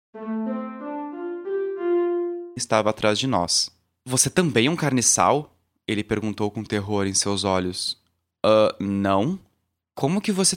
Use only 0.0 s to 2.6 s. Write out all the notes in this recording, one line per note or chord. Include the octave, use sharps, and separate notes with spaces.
A3
C4
D4
F4
G4
F4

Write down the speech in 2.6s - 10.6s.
estava atrás de nós. Você também é um carniçal? Ele perguntou com terror em seus olhos. Ah, uh, não? Como que você